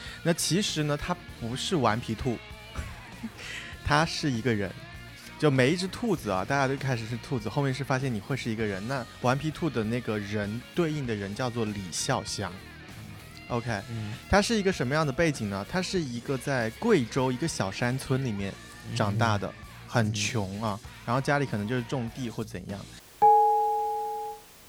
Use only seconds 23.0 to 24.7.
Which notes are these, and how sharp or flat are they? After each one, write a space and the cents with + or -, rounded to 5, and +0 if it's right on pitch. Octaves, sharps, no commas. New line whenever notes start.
A4 +0 G#5 +0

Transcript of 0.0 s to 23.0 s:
那其实呢，它不是顽皮兔，它是一个人，就每一只兔子啊，大家都开始是兔子，后面是发现你会是一个人。那顽皮兔的那个人对应的人叫做李孝祥。OK，嗯他是一个什么样的背景呢？他是一个在贵州一个小山村里面长大的，很穷啊，然后家里可能就是种地或怎样，